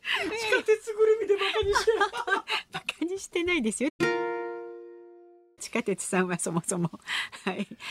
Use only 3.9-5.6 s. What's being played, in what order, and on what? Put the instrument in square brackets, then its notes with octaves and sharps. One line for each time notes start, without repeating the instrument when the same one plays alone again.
[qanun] F4 A#4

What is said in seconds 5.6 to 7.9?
地下鉄さんはそもそも。はい。